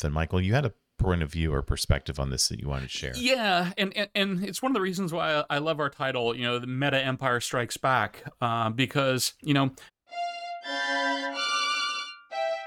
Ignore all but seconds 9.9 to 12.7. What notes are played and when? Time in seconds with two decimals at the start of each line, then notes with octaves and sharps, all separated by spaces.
10.11 F5
10.65 C#4 F5 B5 G6 A6
11.35 D6 F6 F#6
12.32 E5 G5